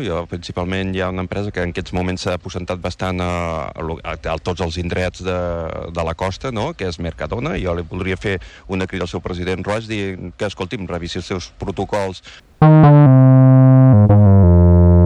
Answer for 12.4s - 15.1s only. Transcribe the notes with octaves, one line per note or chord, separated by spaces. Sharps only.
D#3
D3
C3
G#2
G#2
G2
F2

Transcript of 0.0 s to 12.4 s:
Jo, principalment hi ha una empresa que en aquests moments s'ha aposentat bastant a, a, a, a tots els indrets de, de la costa, no? que és Mercadona, i jo li voldria fer una crida al seu president Roig dient que, escolti'm, revisi els seus protocols